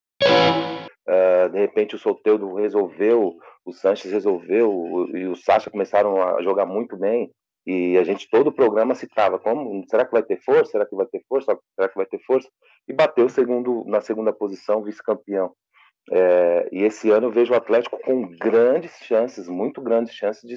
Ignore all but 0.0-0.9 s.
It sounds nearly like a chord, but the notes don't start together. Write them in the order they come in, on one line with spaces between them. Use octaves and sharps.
C#5 B4 E4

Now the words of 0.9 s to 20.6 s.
Uh, de repente o Solteudo resolveu, o Sanches resolveu, e o Sacha começaram a jogar muito bem. E a gente, todo o programa citava como, será que vai ter força? Será que vai ter força? Será que vai ter força? E bateu segundo, na segunda posição, vice-campeão. É, e esse ano eu vejo o Atlético com grandes chances, muito grandes chances de